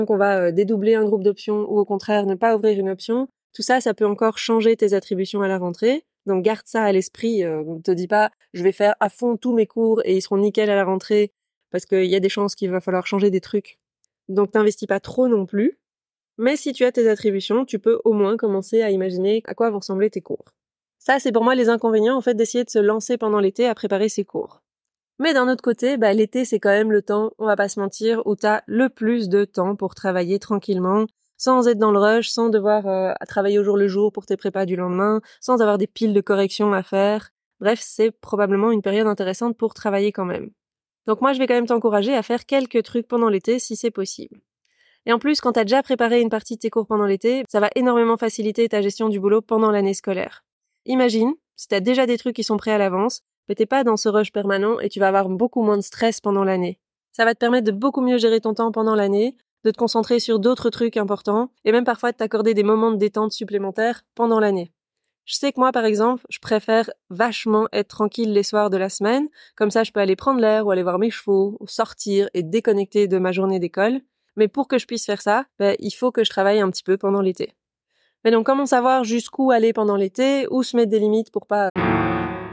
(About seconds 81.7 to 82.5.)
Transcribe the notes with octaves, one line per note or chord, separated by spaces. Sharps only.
D#2 A2 F3 F#3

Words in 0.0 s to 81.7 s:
qu'on va euh, dédoubler un groupe d'options ou au contraire ne pas ouvrir une option, tout ça, ça peut encore changer tes attributions à la rentrée. Donc garde ça à l'esprit. Euh, ne te dis pas, je vais faire à fond tous mes cours et ils seront nickel à la rentrée parce qu'il y a des chances qu'il va falloir changer des trucs. Donc t'investis pas trop non plus. Mais si tu as tes attributions, tu peux au moins commencer à imaginer à quoi vont ressembler tes cours. Ça, c'est pour moi les inconvénients, en fait, d'essayer de se lancer pendant l'été à préparer ses cours. Mais d'un autre côté, bah, l'été, c'est quand même le temps, on va pas se mentir, où t'as le plus de temps pour travailler tranquillement, sans être dans le rush, sans devoir euh, travailler au jour le jour pour tes prépas du lendemain, sans avoir des piles de corrections à faire. Bref, c'est probablement une période intéressante pour travailler quand même. Donc moi, je vais quand même t'encourager à faire quelques trucs pendant l'été si c'est possible. Et en plus, quand t'as déjà préparé une partie de tes cours pendant l'été, ça va énormément faciliter ta gestion du boulot pendant l'année scolaire. Imagine, si t'as déjà des trucs qui sont prêts à l'avance, mais t'es pas dans ce rush permanent et tu vas avoir beaucoup moins de stress pendant l'année. Ça va te permettre de beaucoup mieux gérer ton temps pendant l'année, de te concentrer sur d'autres trucs importants, et même parfois de t'accorder des moments de détente supplémentaires pendant l'année. Je sais que moi, par exemple, je préfère vachement être tranquille les soirs de la semaine. Comme ça, je peux aller prendre l'air ou aller voir mes chevaux, ou sortir et déconnecter de ma journée d'école. Mais pour que je puisse faire ça, ben, il faut que je travaille un petit peu pendant l'été. Mais donc, comment savoir jusqu'où aller pendant l'été, où se mettre des limites pour pas